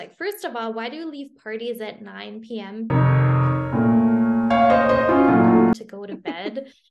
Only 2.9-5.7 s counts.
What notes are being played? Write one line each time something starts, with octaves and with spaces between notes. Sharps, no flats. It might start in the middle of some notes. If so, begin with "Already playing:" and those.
Already playing: F2 C3 D#3 A#4 C#5
A#2 A3
C#5 F5
C5 D#5
C5 D#5
C#4 F4
A#2 F#3 A3 F4 A4
F4 A4